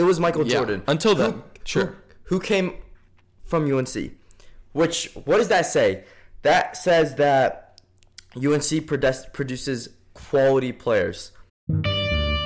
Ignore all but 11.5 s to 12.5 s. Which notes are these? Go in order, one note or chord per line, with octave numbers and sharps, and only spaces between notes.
G2 D#3
G2 D5
D2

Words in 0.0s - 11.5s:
It was Michael Yeah, Jordan. until Who- then, sure. Who, who came from UNC? Which what does that say? That says that UNC produce, produces quality players,